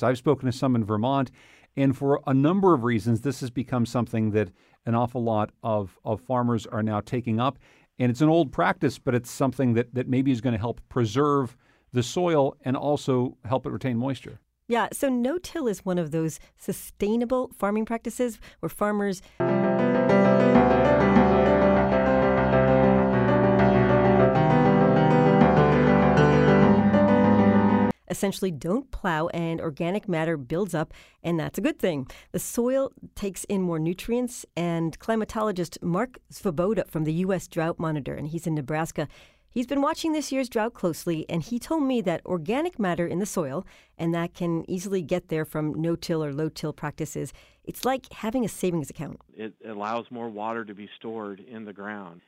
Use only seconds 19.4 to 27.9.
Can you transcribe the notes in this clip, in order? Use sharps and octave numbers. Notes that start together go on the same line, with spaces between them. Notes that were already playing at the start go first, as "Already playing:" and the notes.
Already playing: C3 F3
G3
C3
B3
C3
G3
C3
B3
D2
C3
D4
G3
D2
C3
D4
G3
C2
C3
C4
G3
C2
C3
C4
G3
C2
B2
D4
G3
C2
B2
D4
G3
C3
D#3
B3
G3
C3
D#3
B3
G3
D2
D3
B3
G3
D2
D3
B3
G3
G#2
G3
D4
B3
G#2
G3
D4
B3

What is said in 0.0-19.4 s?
I've spoken to some in Vermont, and for a number of reasons, this has become something that an awful lot of, of farmers are now taking up. And it's an old practice, but it's something that, that maybe is going to help preserve the soil and also help it retain moisture. Yeah, so no till is one of those sustainable farming practices where farmers